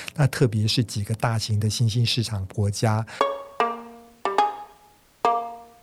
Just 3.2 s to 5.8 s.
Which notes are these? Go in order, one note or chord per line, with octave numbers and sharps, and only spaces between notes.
C#5
A#3
G3
G#4
A#3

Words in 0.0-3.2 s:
那特别是几个大型的新兴市场国家，